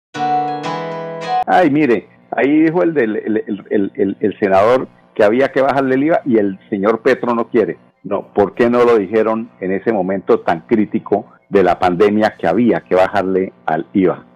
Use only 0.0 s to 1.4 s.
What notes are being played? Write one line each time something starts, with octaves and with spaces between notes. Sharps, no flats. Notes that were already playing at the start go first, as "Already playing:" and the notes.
D3 A#3 F#4 B4
G#5
E3 G#3 E4 G4 B4
B4
A#4 C5 D5 D#5 F#5 G#5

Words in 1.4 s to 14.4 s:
Ay, mire, ahí dijo el, del, el, senador que había que bajarle el IVA y el señor Petro no quiere. No, ¿por qué no lo dijeron en ese momento tan crítico de la pandemia que había que bajarle al IVA?